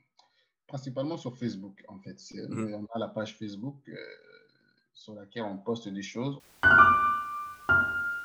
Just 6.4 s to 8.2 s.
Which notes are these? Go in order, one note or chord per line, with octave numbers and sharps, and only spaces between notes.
F#6
F6
D6
F6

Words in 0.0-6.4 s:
Principalement sur Facebook, en fait. Mm-hmm. On a la page Facebook sur laquelle on poste des choses.